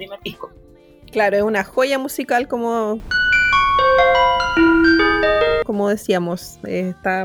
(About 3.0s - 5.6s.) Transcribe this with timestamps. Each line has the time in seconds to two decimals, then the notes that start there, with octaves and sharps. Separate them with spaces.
3.11 F#6
3.33 D7
3.53 C#6
3.79 C5
3.98 F5
4.15 B5
4.40 F6
4.57 E4
4.84 G6
4.99 G#4
5.23 D#5
5.41 A#4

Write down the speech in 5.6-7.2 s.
como decíamos. está